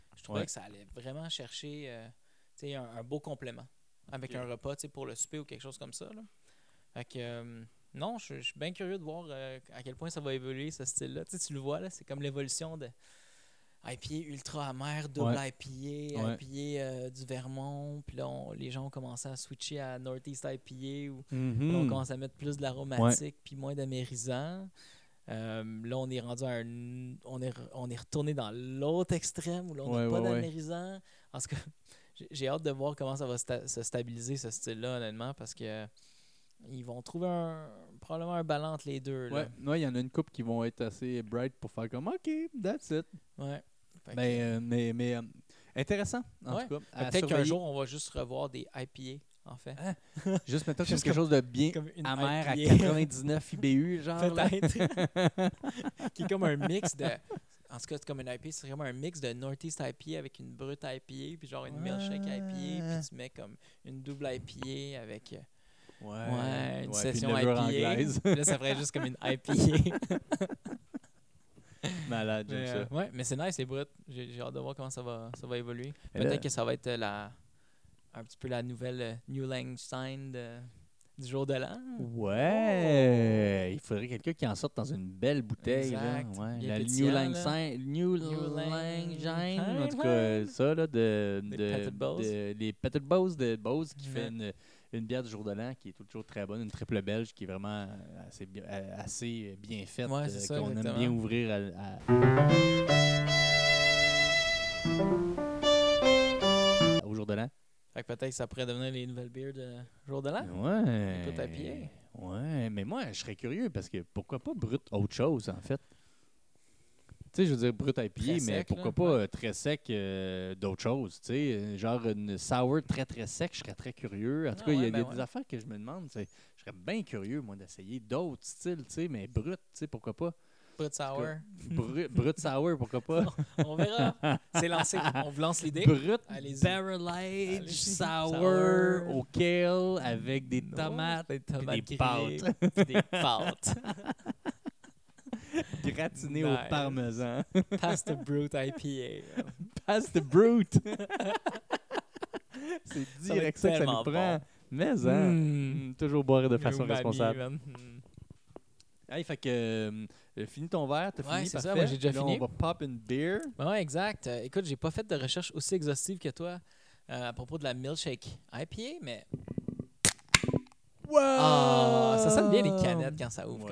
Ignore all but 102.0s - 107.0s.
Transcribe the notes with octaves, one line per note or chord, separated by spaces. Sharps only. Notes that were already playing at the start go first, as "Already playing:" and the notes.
B2
C3
D3
E3 C5
D3 E5
E5
E3
G3
F3
D4
D4 D5
C4 C5
G3 D5
E3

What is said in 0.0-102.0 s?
Je trouvais Ouais. que ça allait vraiment chercher euh, tu sais, un, un beau complément avec un repas tu sais, pour le souper ou quelque chose comme ça. Là. Fait que, euh, non, je, je suis bien curieux de voir euh, à quel point ça va évoluer, ce style-là. Tu le vois, là, c'est comme l'évolution de IPA ultra amer, double Ouais. IPA, Ouais. IPA euh, du Vermont. Puis là, on- les gens ont commencé à switcher à Northeast IPA ou Mhm. On commence à mettre plus de l'aromatique puis moins d'amérisant. Euh, là, on est rendu à un. On est, on est retourné dans l'autre extrême où là, on n'a Ouais, pas ouais. En tout cas, j'ai- hâte de voir comment ça va sta- se stabiliser, ce style-là, honnêtement, parce que euh, ils vont trouver un, probablement un ballon entre les deux. Là. ouais, il y en a une couple qui vont être assez bright pour faire comme OK, that's it. Ouais. Que- Mais, euh, mais, mais euh, intéressant, en tout cas. Peut-être qu'un jour, on va juste revoir des IPA, en fait. Juste maintenant, Juste quelque chose de bien amer à IPA. 99 IBU, genre. Peut-être. qui est comme un mix de. En tout cas, c'est comme une IPA, c'est vraiment un mix de Northeast IPA avec une brute IPA, puis genre une milkshake IPA, puis tu mets comme une double IPA avec euh, Ouais, ouais, une ouais, session IPA. anglaise. Puis là, ça ferait juste comme une IPA. Malade, j'aime ça. euh, ouais, mais c'est nice, c'est brut. J'ai hâte de voir comment ça va, ça va évoluer. Peut-être que ça va être la, un petit peu la nouvelle euh, New Langstein de- du jour de l'an. Ouais, il faudrait quelqu'un qui en sorte dans une belle bouteille. Là. Ouais, la New. Langstein, New New Langstein, en tout cas, ça, là, de, Les de, Petit Bose. de- les Bose de Bose qui fait une, une bière du jour de l'an qui est toujours très bonne, une triple belge qui est vraiment assez, bien- euh, assez bien faite, Ouais, euh, c'est ça, qu'on aime bien ouvrir à-